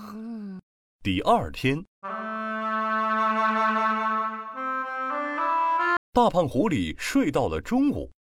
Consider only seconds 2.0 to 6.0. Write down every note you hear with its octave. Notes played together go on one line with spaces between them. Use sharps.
G3
A3
C4
C4
D4
E4
F4